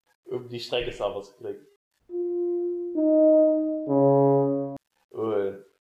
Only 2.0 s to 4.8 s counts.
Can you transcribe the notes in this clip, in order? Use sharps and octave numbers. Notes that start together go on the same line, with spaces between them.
F4
D#4
C#3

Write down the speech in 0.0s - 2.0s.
um die Strecke sauber zu kriegen.